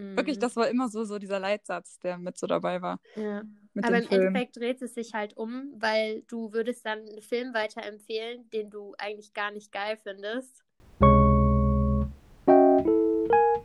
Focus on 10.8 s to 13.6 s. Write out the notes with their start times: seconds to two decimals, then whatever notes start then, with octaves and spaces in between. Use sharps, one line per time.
11.01 C#2 C3 G#3 C#5 C#6
12.48 C#4 F#4 D#5 E5 G5
12.85 E4 A4
13.30 A#4 G#5